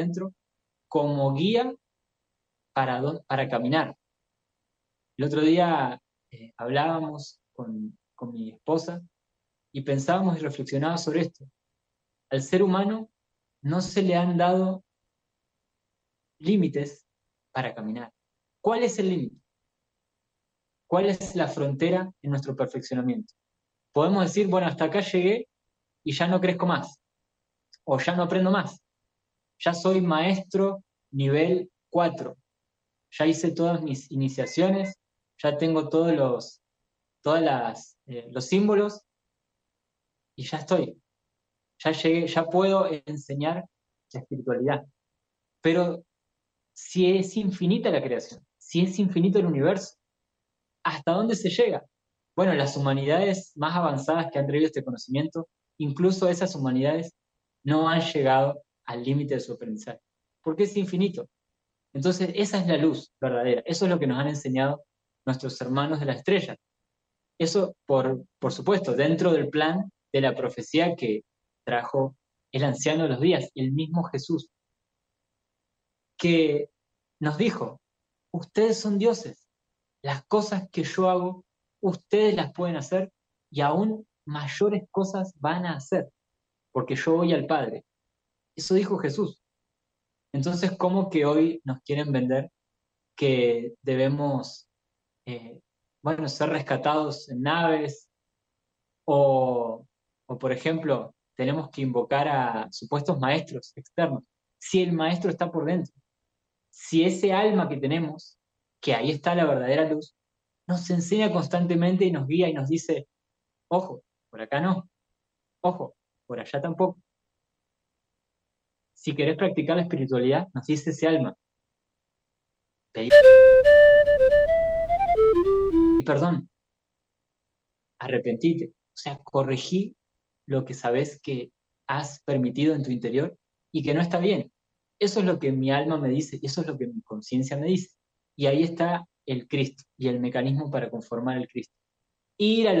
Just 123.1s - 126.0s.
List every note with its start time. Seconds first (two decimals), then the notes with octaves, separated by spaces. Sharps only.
123.11 D5
123.23 C5
123.64 D5
124.06 D5
124.18 C5
124.30 D5
124.47 E5
124.88 F5
124.98 G5
125.07 F5
125.16 A4
125.34 F4
125.44 G4
125.72 E4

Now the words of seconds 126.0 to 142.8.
perdón, arrepentite, o sea, corregí lo que sabes que has permitido en tu interior y que no está bien. Eso es lo que mi alma me dice, eso es lo que mi conciencia me dice. Y ahí está el Cristo y el mecanismo para conformar el Cristo. Ir al